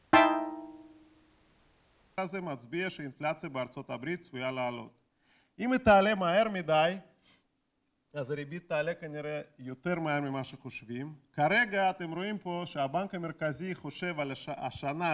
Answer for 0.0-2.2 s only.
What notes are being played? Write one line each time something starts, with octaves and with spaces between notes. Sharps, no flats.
D#4 E4 E5 G5 A5 C6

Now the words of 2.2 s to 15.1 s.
הזה מצביע שאינפלציה בארצות הברית צפויה לעלות. אם היא תעלה מהר מדי, אז הריבית תעלה כנראה יותר מהר ממה שחושבים. כרגע אתם רואים פה שהבנק המרכזי חושב על השנה